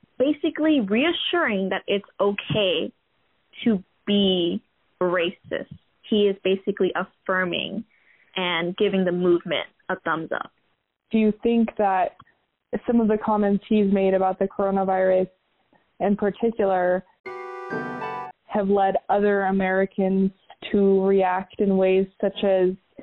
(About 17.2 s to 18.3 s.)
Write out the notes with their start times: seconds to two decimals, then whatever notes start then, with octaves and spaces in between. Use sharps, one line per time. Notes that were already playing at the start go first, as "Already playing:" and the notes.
17.26 F#4 G4 B4 C7
17.70 F#1 D#3 B3 A4 G6
18.01 F#5 G#5 A5 B5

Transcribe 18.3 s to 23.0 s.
have led other Americans to react in ways such as